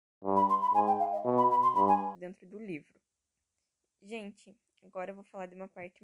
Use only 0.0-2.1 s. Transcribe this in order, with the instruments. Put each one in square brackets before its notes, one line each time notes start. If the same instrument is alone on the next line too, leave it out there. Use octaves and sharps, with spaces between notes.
[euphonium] G2
[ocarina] B5
C6
B5
[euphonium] G#2 [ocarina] G#5
[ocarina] G5
F5
D#5
[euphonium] B2
[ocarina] B5
B5
C6
[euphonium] G2 [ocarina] B5
[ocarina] G#5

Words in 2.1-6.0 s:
dentro do livro. Gente, agora eu vou falar de uma parte